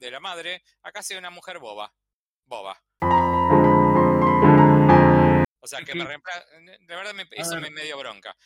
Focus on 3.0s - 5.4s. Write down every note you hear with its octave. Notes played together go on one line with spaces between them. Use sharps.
F2 B5
A#5
B5
B5
D3 F3 G#3
B5
F2 C6
C6
B5
D3 F3 G#3
A#5
F2 G#5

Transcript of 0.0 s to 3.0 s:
de la madre, acá sea una mujer boba. Boba.